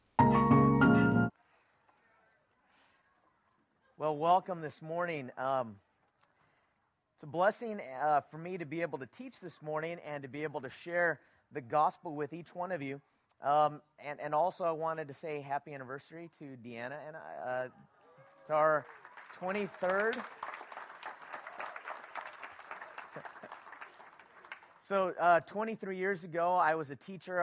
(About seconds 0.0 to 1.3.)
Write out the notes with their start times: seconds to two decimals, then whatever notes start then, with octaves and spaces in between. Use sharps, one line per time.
0.19 C#2 C#3 A#3 A#5
0.35 C#6
0.50 C#2 C#3 A#3 C#6
0.81 A#2 F3 G#3 C#4 F6
1.13 A#2 F3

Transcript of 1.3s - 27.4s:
Well, welcome this morning. Um, it's a blessing uh, for me to be able to teach this morning and to be able to share the gospel with each one of you. Um, and, and also, I wanted to say happy anniversary to Deanna and I. Uh, it's our 23rd. so, uh, 23 years ago, I was a teacher.